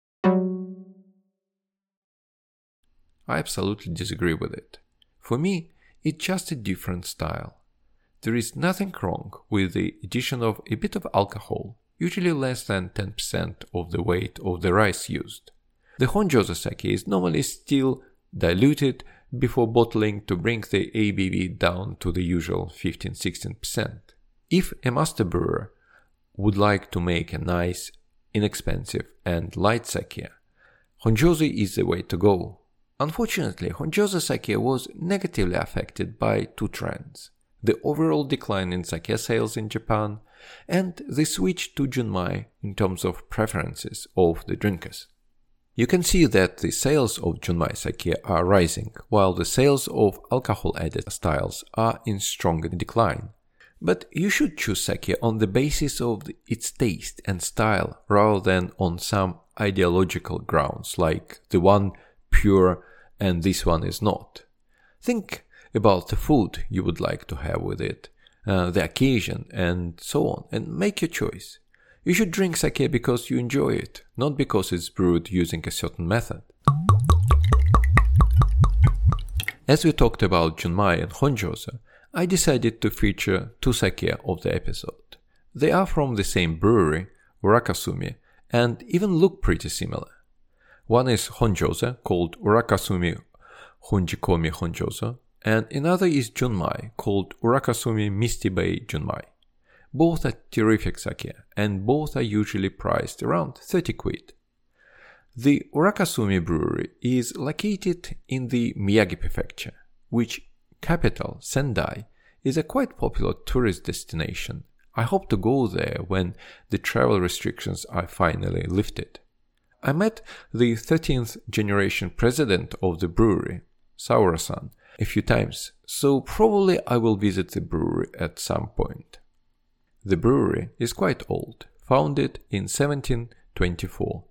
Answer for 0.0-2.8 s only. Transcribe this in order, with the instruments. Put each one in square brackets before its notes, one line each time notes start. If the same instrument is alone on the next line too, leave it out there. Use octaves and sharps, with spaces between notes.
[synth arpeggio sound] F#3 G3 F#4